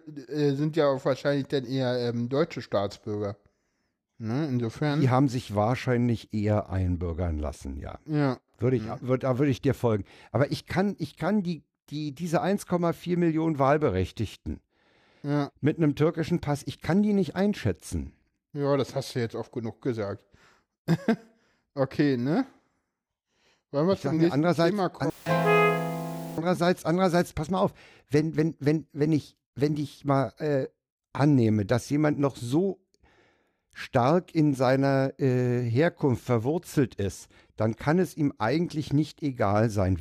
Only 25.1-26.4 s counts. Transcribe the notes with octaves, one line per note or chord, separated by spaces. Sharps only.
E3 A3 C4 F4 C5
G#4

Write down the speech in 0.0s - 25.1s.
äh, sind ja auch wahrscheinlich dann eher ähm, deutsche Staatsbürger. Ne? Insofern, Die haben sich wahrscheinlich eher einbürgern lassen, ja. ja. Würde ich, würd, da würde ich dir folgen. Aber ich kann, ich kann die, die, diese 1,4 Millionen Wahlberechtigten Ja. mit einem türkischen Pass, ich kann die nicht einschätzen. Ja, das hast du jetzt oft genug gesagt. okay, ne? Wollen wir zum nächsten andererseits, Thema kommen?